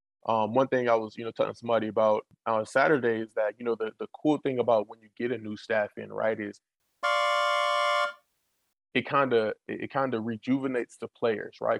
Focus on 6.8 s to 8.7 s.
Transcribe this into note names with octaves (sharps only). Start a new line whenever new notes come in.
D5 F5 C6 C#6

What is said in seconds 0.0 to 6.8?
Um, one thing I was, you know, telling somebody about on Saturday is that, you know, the, the cool thing about when you get a new staff in, right, is